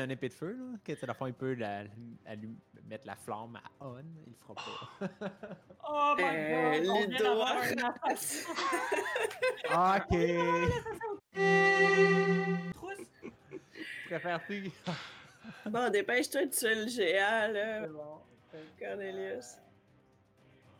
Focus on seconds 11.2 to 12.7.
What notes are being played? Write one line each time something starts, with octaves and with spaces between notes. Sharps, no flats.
F3 G4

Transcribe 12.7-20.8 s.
trousses. Préfères-tu? Bon, dépêche-toi de tuer le géant, là, C'est bon. Fait que, Cornelius.